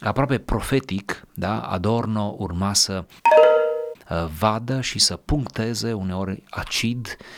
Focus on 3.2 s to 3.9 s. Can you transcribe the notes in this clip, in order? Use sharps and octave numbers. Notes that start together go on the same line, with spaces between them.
A#5
D#5
A#4
B4